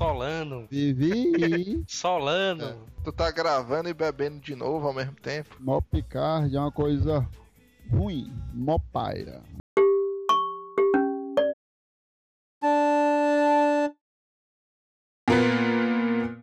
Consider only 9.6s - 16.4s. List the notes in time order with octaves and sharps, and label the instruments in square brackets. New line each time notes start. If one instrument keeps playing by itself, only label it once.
[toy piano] G4
C#6
G4
C#4
D5
[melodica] D4 A5
[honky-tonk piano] A#2 A#3 B3